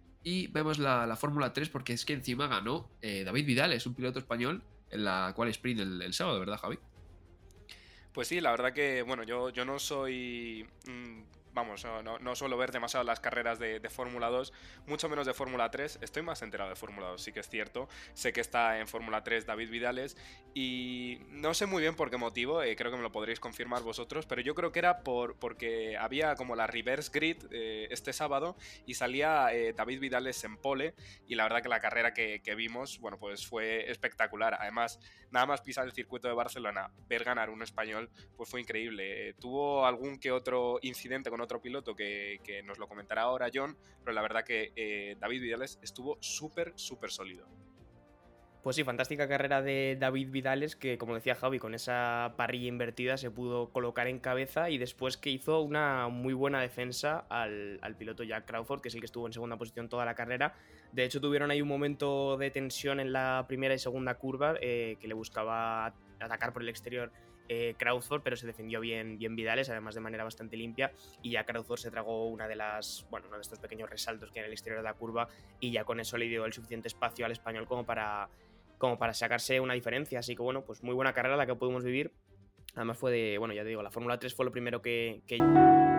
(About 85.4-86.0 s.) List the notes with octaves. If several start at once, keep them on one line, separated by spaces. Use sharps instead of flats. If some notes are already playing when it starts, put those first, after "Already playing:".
Already playing: D2 D3 B3 E4
F#4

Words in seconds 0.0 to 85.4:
Y vemos la, la Fórmula 3 porque es que encima ganó eh, David Vidal, es un piloto español en la cual sprint el, el sábado, ¿verdad, Javi? Pues sí, la verdad que, bueno, yo, yo no soy. mm, vamos, no, no- suelo ver demasiado las carreras de, de Fórmula 2, mucho menos de Fórmula 3. Estoy más enterado de Fórmula 2, sí que es cierto. Sé que está en Fórmula 3 David Vidales y no sé muy bien por qué motivo, eh, creo que me lo podréis confirmar vosotros, pero yo creo que era por, porque había como la reverse grid eh, este sábado y salía eh, David Vidales en pole y la verdad que la carrera que, que vimos, bueno, pues fue espectacular. Además, nada más pisar el circuito de Barcelona, ver ganar un español, pues fue increíble. Tuvo algún que otro incidente con otro piloto que, que nos lo comentará ahora John, pero la verdad que eh, David Vidales estuvo súper, súper sólido. Pues sí, fantástica carrera de David Vidales que, como decía Javi, con esa parrilla invertida se pudo colocar en cabeza y después que hizo una muy buena defensa al, al piloto Jack Crawford, que es el que estuvo en segunda posición toda la carrera. De hecho, tuvieron ahí un momento de tensión en la primera y segunda curva eh, que le buscaba atacar por el exterior eh, pero se defendió bien, bien Vidales, además de manera bastante limpia, y ya Crawford se tragó una de las, bueno, uno de estos pequeños resaltos que hay en el exterior de la curva, y ya con eso le dio el suficiente espacio al español como para como para sacarse una diferencia. Así que bueno, pues muy buena carrera la que pudimos vivir. Además fue de, bueno, ya te digo, la Fórmula 3 fue lo primero que, que